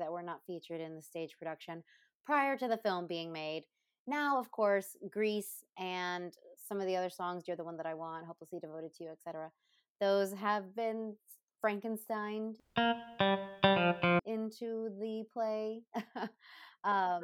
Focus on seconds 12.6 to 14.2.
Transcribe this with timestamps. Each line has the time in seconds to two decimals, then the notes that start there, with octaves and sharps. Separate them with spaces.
12.77 A#3
13.20 G3
13.64 G3
13.76 F3
14.03 F3